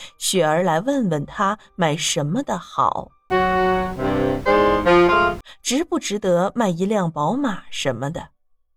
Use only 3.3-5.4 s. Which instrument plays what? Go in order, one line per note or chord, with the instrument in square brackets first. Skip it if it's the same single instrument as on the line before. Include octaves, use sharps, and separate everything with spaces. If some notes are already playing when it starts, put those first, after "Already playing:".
[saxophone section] F#3 F#4
G2 C3
E2 G#2 G#3 G#4 C5 D5
F3
F3 G#3 A3 F4